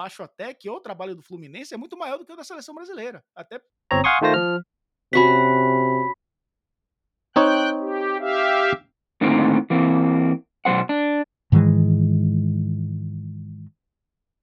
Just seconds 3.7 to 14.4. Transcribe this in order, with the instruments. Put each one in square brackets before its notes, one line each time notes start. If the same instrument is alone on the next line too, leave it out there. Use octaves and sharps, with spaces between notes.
[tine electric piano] G1 C4 C#5 A#5
F5 F#5 G#5 C6 C#6 D#6
D#3 A3 F4 C5 A#6
F3 F6
[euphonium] C3 [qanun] C#4 F#4 F#5 [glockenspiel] B5 B6
[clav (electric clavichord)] C4 D#4 C#5 [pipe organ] G5 F#6
[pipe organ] G4
G4 E5 F5
[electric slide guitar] A2 D3 D#3 A#3 C4
E3 A#3 C4
B2 F#3 G#3 C5 F#5
D4
[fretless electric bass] G#2 D#3 E3 G#3